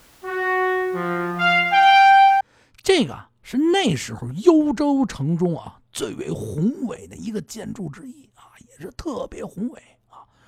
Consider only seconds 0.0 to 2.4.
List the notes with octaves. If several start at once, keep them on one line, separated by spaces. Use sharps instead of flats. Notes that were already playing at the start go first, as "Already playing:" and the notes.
F#4
F3
F5
G5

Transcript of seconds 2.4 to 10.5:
这个是那时候幽州城中啊最为宏伟的一个建筑之一啊，也是特别宏伟啊。